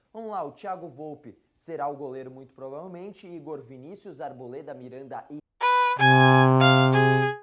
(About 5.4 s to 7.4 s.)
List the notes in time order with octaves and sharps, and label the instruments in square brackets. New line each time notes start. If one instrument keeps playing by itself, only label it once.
[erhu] B4
[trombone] C3 [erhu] G#5
[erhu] F5
G#4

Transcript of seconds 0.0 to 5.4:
Vamos lá, o Thiago Volpe será o goleiro muito provavelmente, Igor Vinícius, Arboleda, Miranda e